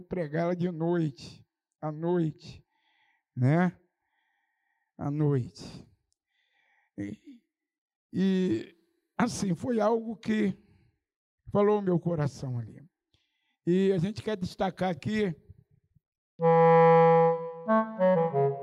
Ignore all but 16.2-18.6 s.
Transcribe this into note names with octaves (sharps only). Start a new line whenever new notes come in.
E3
A3
F#3
E3
C#3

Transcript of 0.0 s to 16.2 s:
pregar ela de noite, à noite, né? à noite. E, e assim, foi algo que falou o meu coração ali. E a gente quer destacar aqui